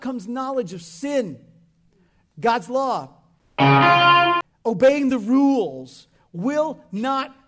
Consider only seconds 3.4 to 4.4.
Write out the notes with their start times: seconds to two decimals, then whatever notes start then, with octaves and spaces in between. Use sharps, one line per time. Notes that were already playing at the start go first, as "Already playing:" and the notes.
3.60 C#3
3.83 F4